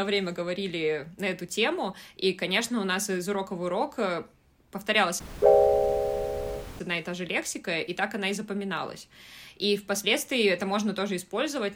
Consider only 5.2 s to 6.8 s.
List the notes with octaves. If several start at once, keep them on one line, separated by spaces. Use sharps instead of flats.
G#4 B4 C#5 D#5 G5